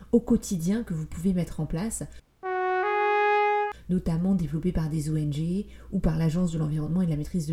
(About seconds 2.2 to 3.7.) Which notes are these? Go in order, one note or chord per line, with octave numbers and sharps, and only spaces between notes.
F#4
G#4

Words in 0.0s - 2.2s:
au quotidien que vous pouvez mettre en place,